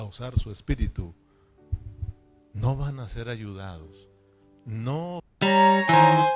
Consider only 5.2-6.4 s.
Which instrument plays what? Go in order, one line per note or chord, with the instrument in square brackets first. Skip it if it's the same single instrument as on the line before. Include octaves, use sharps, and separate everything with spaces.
[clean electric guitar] G3 [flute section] C#5 A#5
[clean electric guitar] D#3 E3 [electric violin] C5 G#5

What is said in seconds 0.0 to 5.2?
usar su espíritu, no van a ser ayudados, no